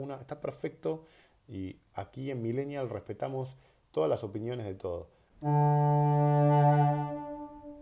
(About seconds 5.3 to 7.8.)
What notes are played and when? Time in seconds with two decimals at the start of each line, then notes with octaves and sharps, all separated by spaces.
5.44 D3 D4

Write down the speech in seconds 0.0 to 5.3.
1. Está perfecto y aquí en Millennial respetamos todas las opiniones de todos.